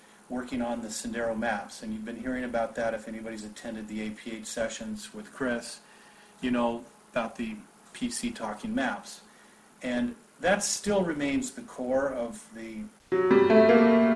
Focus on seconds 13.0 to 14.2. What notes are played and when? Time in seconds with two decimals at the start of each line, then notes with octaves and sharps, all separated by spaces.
13.12 F#3
13.31 G3
13.50 A3
13.69 A#3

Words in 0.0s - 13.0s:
working on the Sendero maps, and you've been hearing about that if anybody's attended the APH sessions with Chris. You know about the PC talking maps. And that still remains the core of the